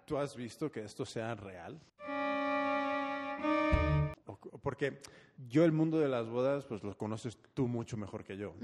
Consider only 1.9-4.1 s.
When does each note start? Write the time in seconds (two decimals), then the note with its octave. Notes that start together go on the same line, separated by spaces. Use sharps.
2.03 C#4 D5
3.40 D#4 D5
3.72 D#2 D3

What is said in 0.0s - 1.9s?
¿Tú has visto que esto sea real?